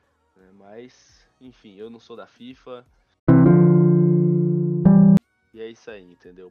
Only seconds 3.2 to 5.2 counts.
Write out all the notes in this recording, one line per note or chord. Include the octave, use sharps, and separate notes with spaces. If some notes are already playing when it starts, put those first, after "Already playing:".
C3 E3
D3 F3
E3 G3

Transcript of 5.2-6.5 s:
E é isso aí, entendeu?